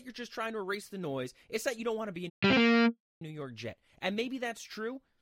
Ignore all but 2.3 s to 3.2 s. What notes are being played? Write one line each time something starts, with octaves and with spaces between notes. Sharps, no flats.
G3
C4
A#3